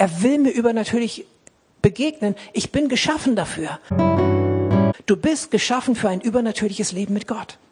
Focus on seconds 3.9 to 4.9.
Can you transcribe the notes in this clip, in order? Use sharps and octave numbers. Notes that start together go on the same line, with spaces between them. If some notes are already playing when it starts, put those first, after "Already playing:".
Already playing: F#2 C#3 G3
E4
G2 E3 A3 C#4 F#4
A2 G3 C#4 E4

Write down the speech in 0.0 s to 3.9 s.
Er will mir übernatürlich begegnen. Ich bin geschaffen dafür.